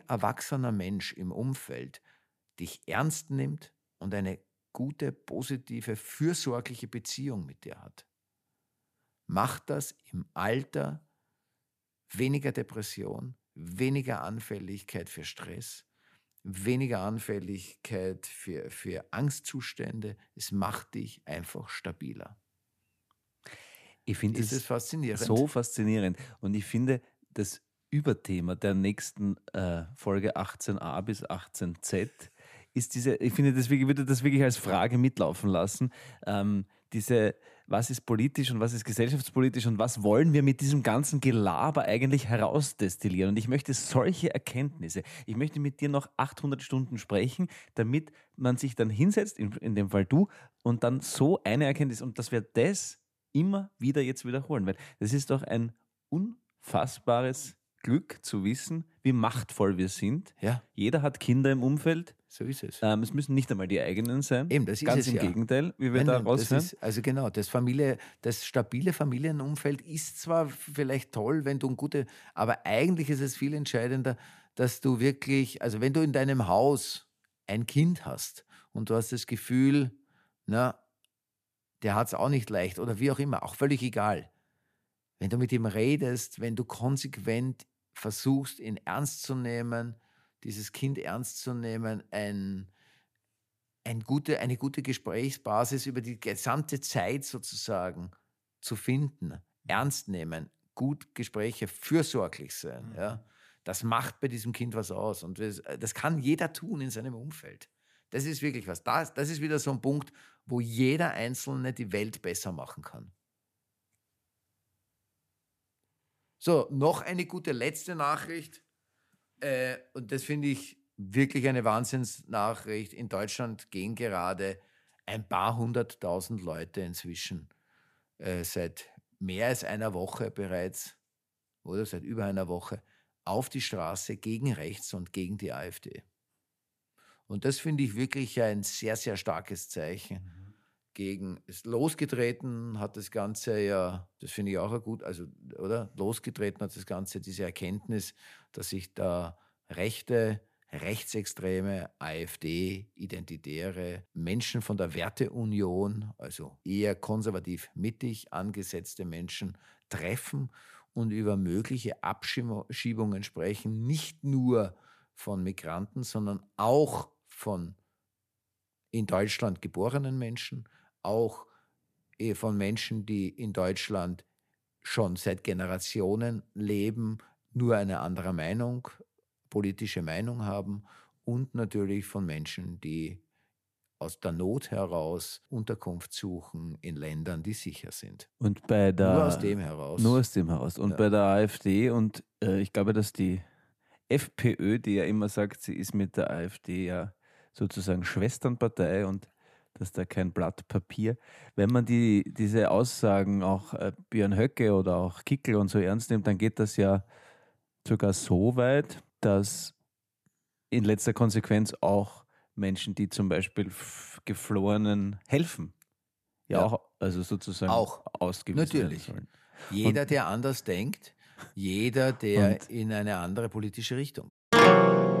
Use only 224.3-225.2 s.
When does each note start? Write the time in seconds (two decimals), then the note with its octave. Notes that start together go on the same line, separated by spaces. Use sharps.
224.53 A#3
224.56 E3
224.58 F4
224.61 C3
224.64 F#3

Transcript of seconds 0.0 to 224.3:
erwachsener Mensch im Umfeld dich ernst nimmt und eine gute, positive, fürsorgliche Beziehung mit dir hat, macht das im Alter weniger Depression, weniger Anfälligkeit für Stress, weniger Anfälligkeit für, für Angstzustände. Es macht dich einfach stabiler. Ich finde es faszinierend? so faszinierend. Und ich finde, das Überthema der nächsten äh, Folge 18a bis 18z ist diese, ich finde, das wirklich, würde das wirklich als Frage mitlaufen lassen. Ähm, diese, was ist politisch und was ist gesellschaftspolitisch und was wollen wir mit diesem ganzen Gelaber eigentlich herausdestillieren? Und ich möchte solche Erkenntnisse, ich möchte mit dir noch 800 Stunden sprechen, damit man sich dann hinsetzt, in, in dem Fall du, und dann so eine Erkenntnis, und dass wir das immer wieder jetzt wiederholen, weil das ist doch ein unfassbares Glück zu wissen, wie machtvoll wir sind. Ja. Jeder hat Kinder im Umfeld. So ist es. Ähm, es müssen nicht einmal die eigenen sein. Eben, das ist Ganz es im ja. Gegenteil, wie wir Nein, da nein, raushören. ist, also genau, das Familie, das stabile Familienumfeld ist zwar vielleicht toll, wenn du ein gute, aber eigentlich ist es viel entscheidender, dass du wirklich, also wenn du in deinem Haus ein Kind hast und du hast das Gefühl, na, der hat es auch nicht leicht oder wie auch immer, auch völlig egal. Wenn du mit ihm redest, wenn du konsequent versuchst, ihn ernst zu nehmen, dieses Kind ernst zu nehmen, ein, ein gute, eine gute Gesprächsbasis über die gesamte Zeit sozusagen zu finden, ernst nehmen, gut Gespräche, fürsorglich sein. Ja. Das macht bei diesem Kind was aus. Und das, das kann jeder tun in seinem Umfeld. Das ist wirklich was. Das, das ist wieder so ein Punkt, wo jeder Einzelne die Welt besser machen kann. So, noch eine gute letzte Nachricht. Äh, und das finde ich wirklich eine Wahnsinnsnachricht. In Deutschland gehen gerade ein paar hunderttausend Leute inzwischen äh, seit mehr als einer Woche bereits oder seit über einer Woche auf die Straße gegen rechts und gegen die AfD. Und das finde ich wirklich ein sehr, sehr starkes Zeichen. Gegen, ist losgetreten hat das Ganze ja, das finde ich auch gut, also, oder? Losgetreten hat das Ganze diese Erkenntnis, dass sich da rechte, rechtsextreme, AfD, identitäre Menschen von der Werteunion, also eher konservativ mittig angesetzte Menschen treffen und über mögliche Abschiebungen sprechen, nicht nur von Migranten, sondern auch von in Deutschland geborenen Menschen, auch eh von Menschen, die in Deutschland schon seit Generationen leben, nur eine andere Meinung, politische Meinung haben und natürlich von Menschen, die aus der Not heraus Unterkunft suchen in Ländern, die sicher sind. Und bei der, Nur aus dem heraus. Nur aus dem heraus. Und Ja. bei der AfD und äh, ich glaube, dass die FPÖ, die ja immer sagt, sie ist mit der AfD ja sozusagen Schwesternpartei und dass da kein Blatt Papier. Wenn man die, diese Aussagen auch äh, Björn Höcke oder auch Kickel und so ernst nimmt, dann geht das ja sogar so weit, dass in letzter Konsequenz auch Menschen, die zum Beispiel Geflohenen helfen, ja, Ja. auch, also sozusagen Auch. ausgewiesen Natürlich. werden sollen. Jeder, der anders denkt, jeder, der Und- in eine andere politische Richtung